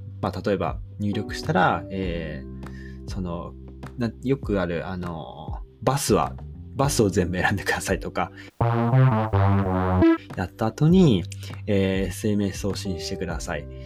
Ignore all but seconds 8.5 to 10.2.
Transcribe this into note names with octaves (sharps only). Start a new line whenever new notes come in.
A#2
C3
A2
G2
F#2
E4